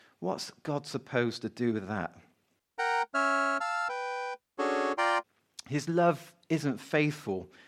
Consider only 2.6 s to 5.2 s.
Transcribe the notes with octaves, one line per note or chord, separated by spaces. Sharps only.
A#4 F#5 G5 A#5
C#4 C#5 E5 F6
F5 A5 E6 F6
B4 G5
C#4 D4 F#4 G#4 A4 C#5
F4 D5 G5 A#5 C6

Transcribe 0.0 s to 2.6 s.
What's God supposed to do with that?